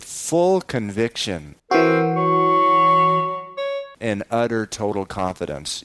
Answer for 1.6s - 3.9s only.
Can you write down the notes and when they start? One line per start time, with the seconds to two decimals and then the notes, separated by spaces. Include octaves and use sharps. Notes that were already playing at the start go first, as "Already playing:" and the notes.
1.71 E3 C4 F#4 A#4
2.16 F#3 C#6
3.58 C#5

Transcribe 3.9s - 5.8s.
and utter total confidence.